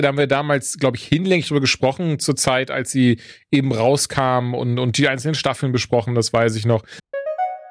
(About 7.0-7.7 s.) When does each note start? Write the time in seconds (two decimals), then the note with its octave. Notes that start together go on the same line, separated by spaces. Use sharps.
7.13 C#5
7.26 D#5
7.38 F#5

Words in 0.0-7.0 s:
Da haben wir damals, glaube ich, hinlänglich drüber gesprochen, zur Zeit, als sie eben rauskam und, und die einzelnen Staffeln besprochen, das weiß ich noch.